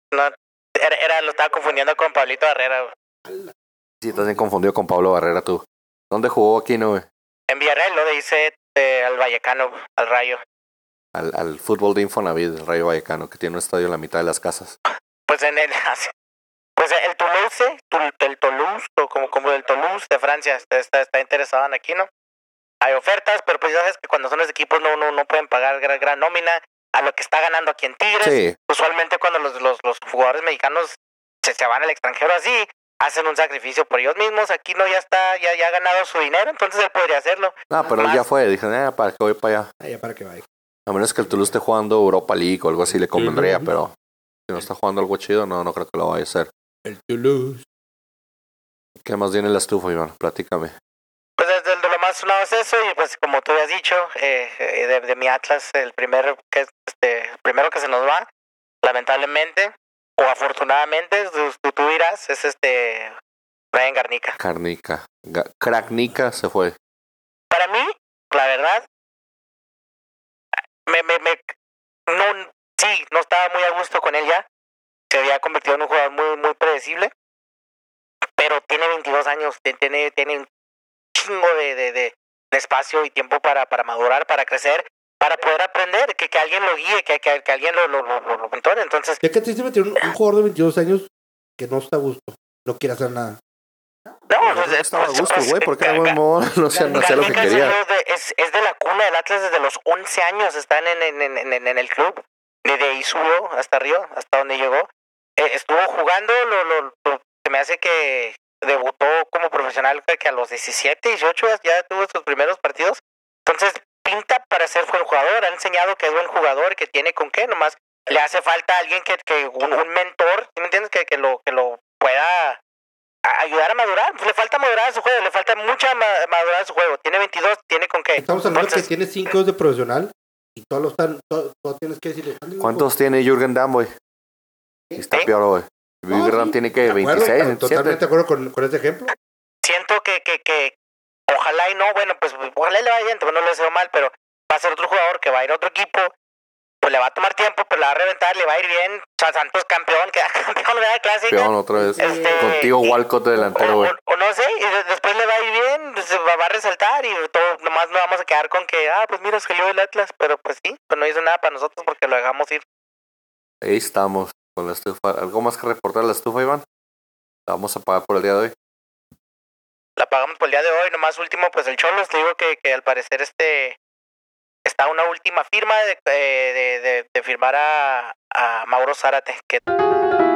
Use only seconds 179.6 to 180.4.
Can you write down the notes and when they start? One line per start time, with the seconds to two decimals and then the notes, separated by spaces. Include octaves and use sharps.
179.67 F4 G4
179.79 F#4 G#4
179.91 F4 G4
180.02 F#4
180.11 F4
180.19 E4 F#4